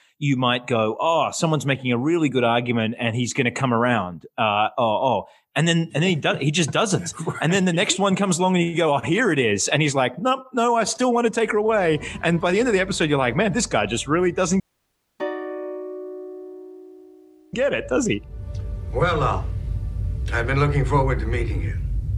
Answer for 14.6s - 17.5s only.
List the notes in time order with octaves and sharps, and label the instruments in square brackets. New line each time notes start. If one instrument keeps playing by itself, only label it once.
[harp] D#4 F#4 D5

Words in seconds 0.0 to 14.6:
you might go, oh, someone's making a really good argument and he's going to come around. Uh, oh, oh, and then and then he does he just doesn't. right. And then the next one comes along and you go, oh, here it is, and he's like, no, no, I still want to take her away. And by the end of the episode, you're like, man, this guy just really doesn't